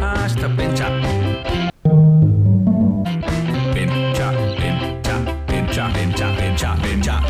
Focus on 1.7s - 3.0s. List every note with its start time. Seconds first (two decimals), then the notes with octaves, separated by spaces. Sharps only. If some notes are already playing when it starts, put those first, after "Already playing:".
1.85 D#3
2.22 G#2
2.46 F#3
2.67 A3
2.81 G2